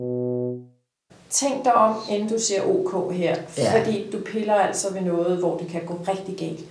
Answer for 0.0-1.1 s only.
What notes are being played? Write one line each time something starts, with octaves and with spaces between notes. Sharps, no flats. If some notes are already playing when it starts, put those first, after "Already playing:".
Already playing: B2